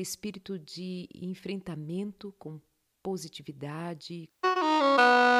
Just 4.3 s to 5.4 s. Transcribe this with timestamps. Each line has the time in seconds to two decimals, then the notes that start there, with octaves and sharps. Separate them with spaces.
4.44 F#4
4.56 F#4
4.62 D#4
4.81 C#4
4.98 B3